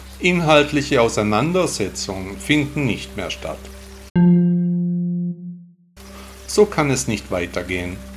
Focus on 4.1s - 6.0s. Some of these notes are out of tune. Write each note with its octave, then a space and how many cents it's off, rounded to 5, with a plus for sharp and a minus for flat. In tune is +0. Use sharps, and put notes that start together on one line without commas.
F3 +5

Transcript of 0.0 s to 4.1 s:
inhaltliche Auseinandersetzungen finden nicht mehr statt.